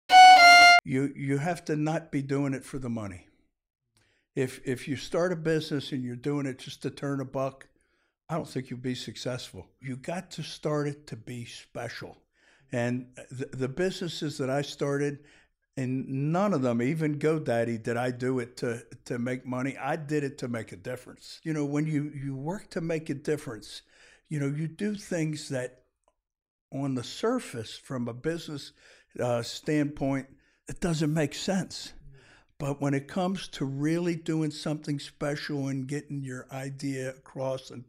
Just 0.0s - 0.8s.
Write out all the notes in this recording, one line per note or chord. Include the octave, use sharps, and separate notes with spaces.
F#5
F5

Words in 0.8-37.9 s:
You you have to not be doing it for the money. If if you start a business and you're doing it just to turn a buck, I don't think you'll be successful. You got to start it to be special. And the, the businesses that I started, and none of them, even GoDaddy, did I do it to to make money. I did it to make a difference. You know, when you you work to make a difference, you know, you do things that, on the surface, from a business uh, standpoint, it doesn't make sense. But when it comes to really doing something special and getting your idea across and